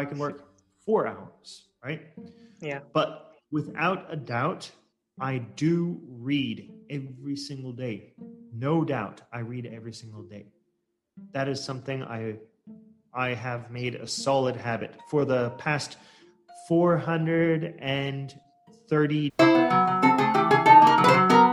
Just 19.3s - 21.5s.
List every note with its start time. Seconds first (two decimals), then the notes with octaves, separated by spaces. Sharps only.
19.39 E4 C5
19.55 B3
19.70 F#3
19.87 F#3
20.02 C4 A4
20.18 A3 G#4
20.34 E3 G4
20.51 E3 G#4
20.66 D#4 A4
20.82 A#3 A#4
20.98 F#3
21.04 B4
21.08 C5
21.14 F#3
21.30 B3 A#4